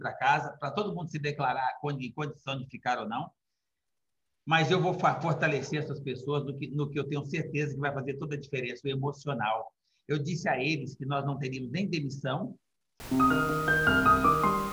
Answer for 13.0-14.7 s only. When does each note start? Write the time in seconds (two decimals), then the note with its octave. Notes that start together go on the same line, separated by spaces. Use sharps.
13.11 C3
13.20 D#6
13.30 D#3 F6
13.49 D#3
13.68 D#3 G6
13.87 C2 F6
14.06 C2 D#6
14.24 D#3 D6
14.43 G3 C6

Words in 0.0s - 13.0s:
ir para casa, para todo mundo se declarar em condição de ficar ou não. Mas eu vou fortalecer essas pessoas no que, no que eu tenho certeza que vai fazer toda a diferença, o emocional. Eu disse a eles que nós não teríamos nem demissão